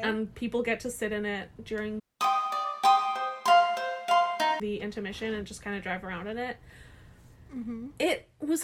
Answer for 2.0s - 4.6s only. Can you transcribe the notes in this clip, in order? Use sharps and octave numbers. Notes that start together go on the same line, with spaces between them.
G5 C6 D#6
D5
G5 C6 D#6
C5
F5 C6
C5
F5 C6
D#4